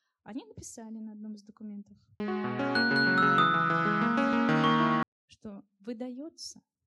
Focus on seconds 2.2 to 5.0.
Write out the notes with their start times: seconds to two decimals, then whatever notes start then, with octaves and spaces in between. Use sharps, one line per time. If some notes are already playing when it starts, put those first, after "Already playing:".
Already playing: G#3
2.28 F#4
2.44 B2
2.59 C#4
2.75 A#3 F#6
2.91 C#3
2.96 F#6
3.07 F#3
3.18 E6
3.22 C#3
3.38 E3 D#6
3.54 E3
3.70 E3
3.85 G#3
4.01 A#3
4.17 C#4
4.33 A#3
4.49 D#3
4.64 A#3 C#6
4.80 E4